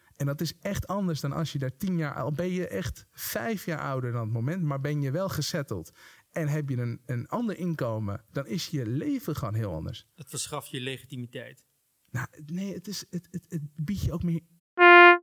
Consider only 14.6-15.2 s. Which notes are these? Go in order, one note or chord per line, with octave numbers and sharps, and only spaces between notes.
F4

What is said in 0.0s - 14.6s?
En dat is echt anders dan als je daar tien jaar, al ben je echt vijf jaar ouder dan het moment, maar ben je wel gesetteld en heb je een, een ander inkomen, dan is je leven gewoon heel anders. Het verschaft je legitimiteit. Nou, nee, het, is, het, het, het biedt je ook meer